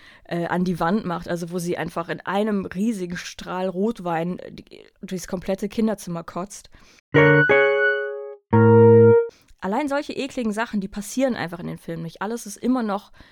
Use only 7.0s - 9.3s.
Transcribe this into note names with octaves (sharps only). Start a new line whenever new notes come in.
D3 A#4 C#5 F#6
G#4 C#5
A2 A#4